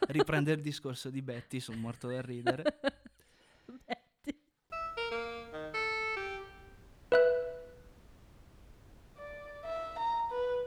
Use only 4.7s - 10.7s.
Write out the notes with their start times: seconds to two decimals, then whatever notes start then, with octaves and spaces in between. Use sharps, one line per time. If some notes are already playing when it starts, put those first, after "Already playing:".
4.72 E5
4.97 A#4
5.11 A#3
5.53 D#3
5.74 A4
6.17 G4
7.12 B4 E5 F#6
9.18 D5
9.65 E5
9.99 A#5
10.31 B4